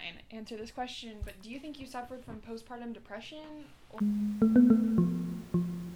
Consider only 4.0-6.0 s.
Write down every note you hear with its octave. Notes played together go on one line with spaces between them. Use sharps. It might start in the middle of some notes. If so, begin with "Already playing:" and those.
Already playing: G#3
A3
B3
A3
F3
F3